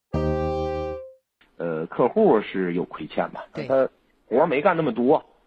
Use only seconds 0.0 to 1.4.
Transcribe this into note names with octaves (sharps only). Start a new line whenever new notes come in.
D#2 D#4 G4 C5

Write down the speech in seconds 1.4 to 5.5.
呃客户是有亏欠吧？他活没干那么多，